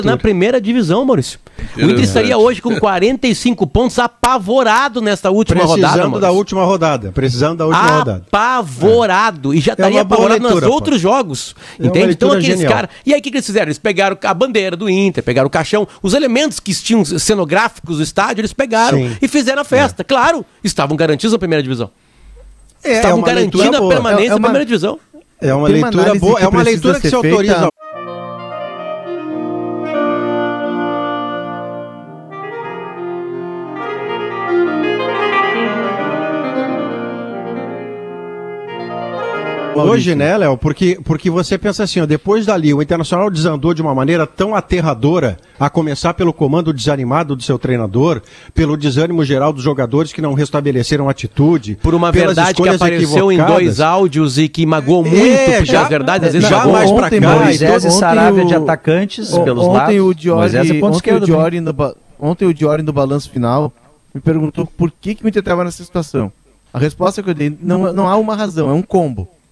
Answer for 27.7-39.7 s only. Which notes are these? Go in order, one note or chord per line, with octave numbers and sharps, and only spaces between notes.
D#5
A#2 F3 D5
C5
D5
F5
D#5
C3 F3 D5
D#5
F4
D#4
A#2 F3
D#4
A#2 F3 D4
A#2 F3 D4
A#2 F3
C3 D#3
G4
G#4
A#4
C3 F3 G#4
G4
F4
C3 F3
D#4
G4
A#4
G#4
A#2 F3 G#4
A#4
G#4
G4
F4
A#2 F3 D#4
G#4
C5
A#4
G4
G#4
C3 F3 G4
G#4
A#3
G#3
G3
C3 D#3 D4
D#4
D#4
D4
C4
C4
A#2 F3 D#4
D4
A#3
A#2 F3 G3
A#3
C4
G#4
C3 F3
A#2 F3 A#4
F5
D#5
D5
C5
G#4
A#4
C3 D#3 G#4
G#4
D4